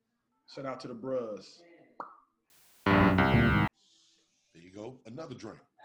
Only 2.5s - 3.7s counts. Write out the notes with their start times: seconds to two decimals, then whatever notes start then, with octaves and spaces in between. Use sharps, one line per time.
2.86 A#1 G2
3.00 F#2
3.18 C2
3.32 D2 A#2
3.53 G#2 D#3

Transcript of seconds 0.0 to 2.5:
shout out to the bros.